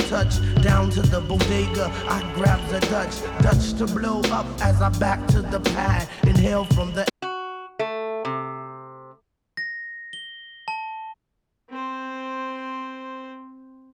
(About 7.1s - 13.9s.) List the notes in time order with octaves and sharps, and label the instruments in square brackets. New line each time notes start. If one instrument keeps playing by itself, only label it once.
[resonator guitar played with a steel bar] F#4
A3
C3
[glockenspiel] A#6
G7
A5
[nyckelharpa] C4 C5